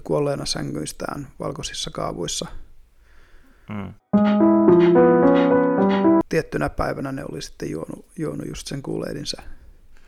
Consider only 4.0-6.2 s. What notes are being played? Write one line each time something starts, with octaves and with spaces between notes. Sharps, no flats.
G#3
E4
F3
B3
C#4
B4
G3
E4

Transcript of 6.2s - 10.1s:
Tiettynä päivänä ne oli sitten juonut, juonut just sen kuuleidinsä.